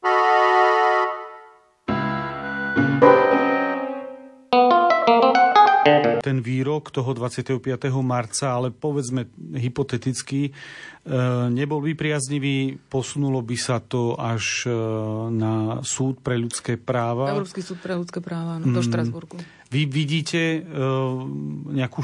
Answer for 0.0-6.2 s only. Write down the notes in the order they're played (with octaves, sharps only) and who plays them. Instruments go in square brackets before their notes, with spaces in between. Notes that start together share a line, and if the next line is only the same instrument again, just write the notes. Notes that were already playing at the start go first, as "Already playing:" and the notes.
[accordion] F#4 A4 D#5 B5 F6
[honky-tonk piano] C#2 [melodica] E4 E6
[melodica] B4
[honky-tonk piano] A#2 C#3
[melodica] F#3 D#5 G5 [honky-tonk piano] D4 G4 [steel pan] B4 C5
[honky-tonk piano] C4 C#4
[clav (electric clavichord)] B3
F4
E5
A#3
C4
F#5
G#4
G5
D3
A#2